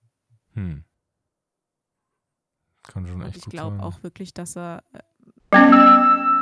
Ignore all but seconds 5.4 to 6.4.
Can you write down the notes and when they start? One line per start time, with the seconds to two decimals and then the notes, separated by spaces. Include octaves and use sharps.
5.53 G3 B3 C#4
5.72 E6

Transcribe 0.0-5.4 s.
Hm. Kann schon echt Und ich glaube auch wirklich, dass er äh,